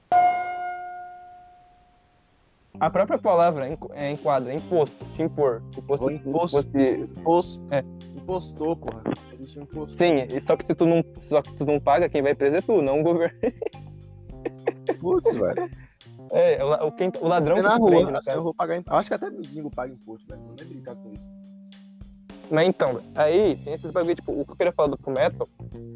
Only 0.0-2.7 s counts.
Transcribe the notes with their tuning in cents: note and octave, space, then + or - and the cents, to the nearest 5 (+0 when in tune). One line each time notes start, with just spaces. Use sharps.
F5 +45